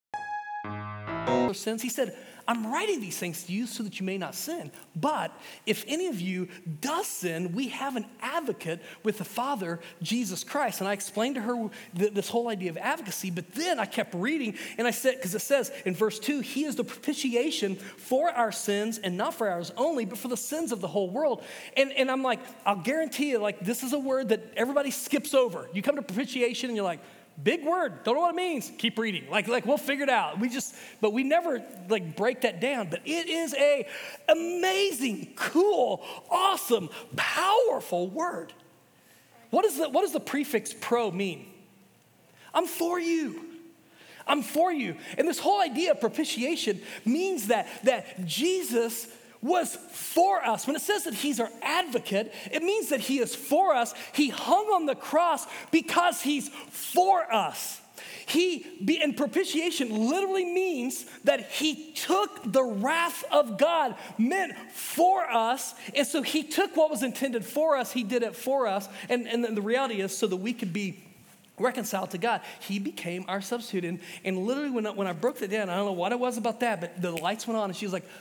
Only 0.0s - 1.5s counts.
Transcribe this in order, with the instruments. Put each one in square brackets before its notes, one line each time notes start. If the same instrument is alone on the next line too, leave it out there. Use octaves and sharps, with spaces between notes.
[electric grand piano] G#5
G#2
A1 E4
[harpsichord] B2 [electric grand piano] C5 E5 A#5